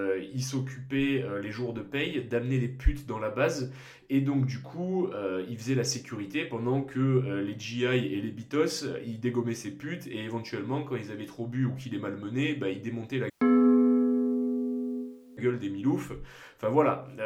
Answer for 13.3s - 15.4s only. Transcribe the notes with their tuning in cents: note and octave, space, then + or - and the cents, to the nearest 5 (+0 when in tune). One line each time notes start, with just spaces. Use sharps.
B3 +15 G#4 +0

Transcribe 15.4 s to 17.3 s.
gueule des miloufs. Enfin voilà.